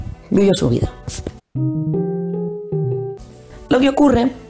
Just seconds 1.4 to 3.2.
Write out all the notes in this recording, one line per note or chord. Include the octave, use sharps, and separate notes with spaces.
C3 D#4
D#3
D#3
F3 G4
G#4
D#3 G4
B2
G4